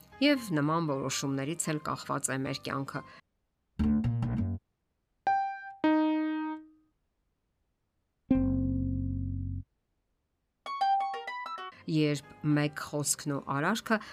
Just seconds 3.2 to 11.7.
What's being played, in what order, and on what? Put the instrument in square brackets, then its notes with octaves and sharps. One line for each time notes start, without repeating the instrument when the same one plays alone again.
[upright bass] D2 D4
A#2
A#1
F#2 A#3
[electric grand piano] G5
D#4
[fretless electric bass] F#1 C4
[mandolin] C#6
G5
C#6
A#4
B5
E6
F#4